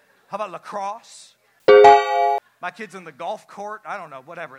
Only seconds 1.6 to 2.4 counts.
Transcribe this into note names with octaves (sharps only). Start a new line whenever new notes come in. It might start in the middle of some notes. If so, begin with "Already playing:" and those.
G#4 C5
F5 G#5